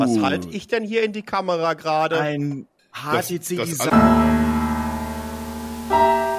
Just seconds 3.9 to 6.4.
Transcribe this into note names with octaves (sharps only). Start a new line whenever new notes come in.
D#2 A2 E6
G4 E5 A#5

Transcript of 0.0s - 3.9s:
Was halte ich denn hier in die Kamera gerade? Ein Das, HTC das Desire.